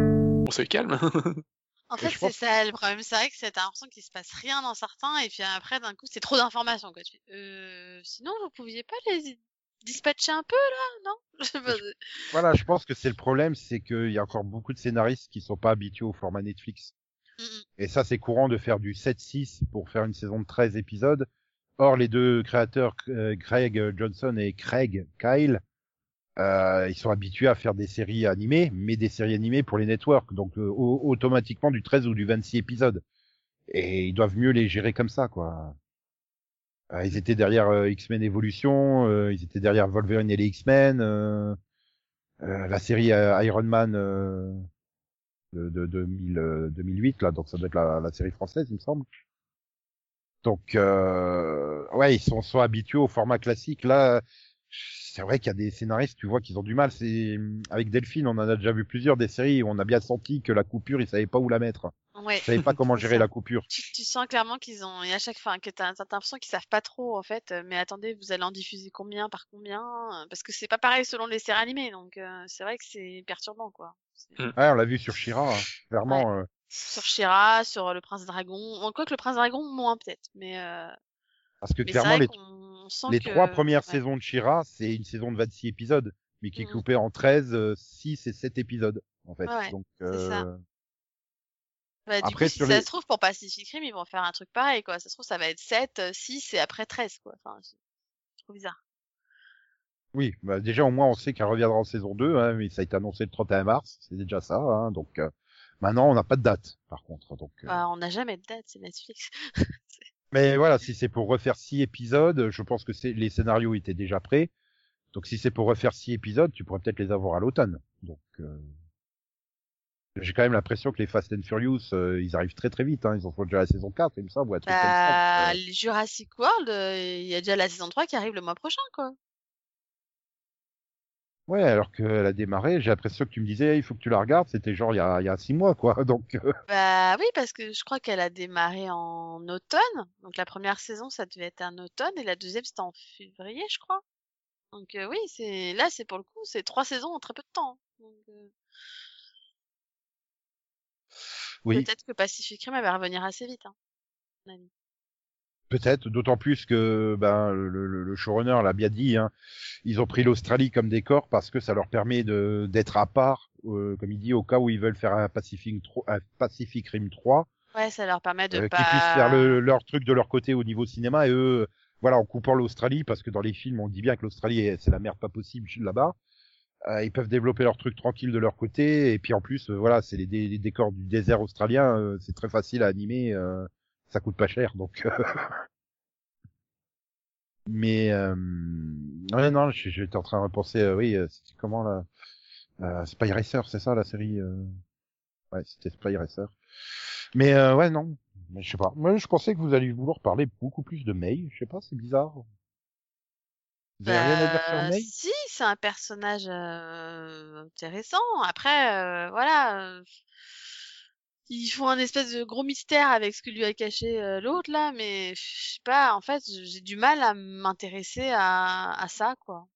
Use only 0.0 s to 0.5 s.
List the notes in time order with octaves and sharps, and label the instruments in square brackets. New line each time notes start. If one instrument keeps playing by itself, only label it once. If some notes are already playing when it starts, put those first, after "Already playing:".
Already playing: [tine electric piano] G1 D3 A3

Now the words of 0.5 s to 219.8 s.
on se calme. En fait, c'est pense- ça le problème. C'est vrai que c'est t'as l'impression qu'il se passe rien dans certains, et puis après, d'un coup, c'est trop d'informations, quoi. Tu fais, euh, sinon, vous pouviez pas les dispatcher un peu, là, non? Pas. Voilà, je pense que c'est le problème, c'est qu'il y a encore beaucoup de scénaristes qui sont pas habitués au format Netflix. Mm, mm. Et ça, c'est courant de faire du 7-6 pour faire une saison de 13 épisodes. Or, les deux créateurs, euh, Greg Johnson et Craig Kyle, euh, ils sont habitués à faire des séries animées, mais des séries animées pour les networks, donc euh, au- automatiquement du 13 ou du 26 épisodes. Et ils doivent mieux les gérer comme ça, quoi. Euh, ils étaient derrière euh, X-Men Evolution, euh, ils étaient derrière Wolverine et les X-Men, euh, euh, la série euh, Iron Man euh, de, de 2000, euh, 2008 là, donc ça doit être la, la série française, il me semble. Donc euh, ouais, ils sont, sont habitués au format classique. Là, c'est vrai qu'il y a des scénaristes, tu vois, qu'ils ont du mal. C'est avec Delphine, on en a déjà vu plusieurs des séries où on a bien senti que la coupure, ils savaient pas où la mettre. Ouais. Ils savaient pas comment gérer la coupure. Tu, tu sens clairement qu'ils ont, et à chaque fois, que t'as, t'as l'impression qu'ils savent pas trop, en fait, euh, mais attendez, vous allez en diffuser combien par combien, euh, parce que c'est pas pareil selon les séries animées, donc, euh, c'est vrai que c'est perturbant, quoi. C'est- Mm. Ouais, on l'a vu sur Shira, hein. clairement. euh, Sur Shira, sur le Prince Dragon, en quoi que le Prince Dragon, moins peut-être, mais, euh, parce que mais clairement, les, les que... trois premières ouais. saisons de Shira, c'est une saison de 26 épisodes, mais qui est Mhm. coupée en 13, euh, 6 et 7 épisodes, en fait. Ouais, Donc, c'est ça. euh, Bah, du Après, coup, si ça les- se trouve, pour Pacific Rim, ils vont faire un truc pareil, quoi. Ça se trouve, ça va être 7, euh, 6 et après 13, quoi. Enfin, c'est trop bizarre. Oui, bah déjà au moins on sait qu'elle reviendra en saison 2, hein, mais ça a été annoncé le 31 mars, c'est déjà ça, hein, donc euh, maintenant on n'a pas de date par contre. Donc, euh, Bah, on n'a jamais de date, c'est Netflix. Mais voilà, si c'est pour refaire six épisodes, je pense que c'est les scénarios étaient déjà prêts, donc si c'est pour refaire six épisodes, tu pourrais peut-être les avoir à l'automne. Donc euh, j'ai quand même l'impression que les Fast and Furious, euh, ils arrivent très très vite, hein, ils en font déjà la saison 4, il me semble, ou un truc comme ça. Bah, donc, euh, les Jurassic World, euh, il y a déjà la saison 3 qui arrive le mois prochain, quoi. Ouais, alors qu'elle a démarré, j'ai l'impression que tu me disais, il faut que tu la regardes, c'était genre il y a, il y a six mois, quoi. Donc, euh, Bah oui, parce que je crois qu'elle a démarré en automne. Donc la première saison, ça devait être un automne et la deuxième, c'était en février, je crois. Donc euh, oui, c'est là, c'est pour le coup, c'est trois saisons en très peu de temps. Donc, euh, oui, Peut-être que Pacific Rim elle va revenir assez vite. Hein, à mon avis. peut-être, d'autant plus que ben le, showrunner l'a bien dit, hein, ils ont pris l'Australie comme décor parce que ça leur permet de d'être à part, euh, comme il dit, au cas où ils veulent faire un Pacific, 3 un Pacific Rim 3, Ouais, ça leur permet de euh, pas. qu'ils puissent faire le, leur truc de leur côté au niveau cinéma et eux, voilà, en coupant l'Australie, parce que dans les films, on dit bien que l'Australie, est- c'est la merde pas possible là-bas. Euh, ils peuvent développer leur truc tranquille de leur côté, et puis en plus, euh, voilà, c'est les, dé- les décors du désert australien, euh, c'est très facile à animer, euh, ça coûte pas cher, donc. euh, Mais ouais, non, je- j'étais en train de repenser, oui, c'était comment euh, Spy Racer, c'est ça la série. Ouais, c'était Spy Racer. Mais ouais, non, je sais pas. Moi, je pensais que vous alliez vouloir parler beaucoup plus de May. Je sais pas, c'est bizarre. Vous avez rien à dire sur Bah, May? Si, c'est un personnage euh, intéressant. Après, euh, voilà, euh, ils font un espèce de gros mystère avec ce que lui a caché euh, l'autre là, mais je sais pas. En fait, j'ai du mal à m'intéresser à, à ça, quoi.